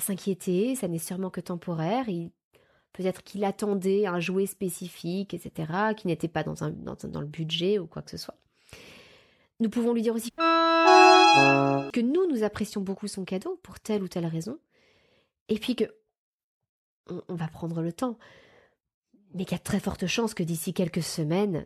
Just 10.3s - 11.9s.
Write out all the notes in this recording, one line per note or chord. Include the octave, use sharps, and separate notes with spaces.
E4 E6
F#4 G#5
C#3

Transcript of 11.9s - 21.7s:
que nous, nous apprécions beaucoup son cadeau pour telle ou telle raison, et puis que on va prendre le temps mais qu'il y a très forte chance que d'ici quelques semaines,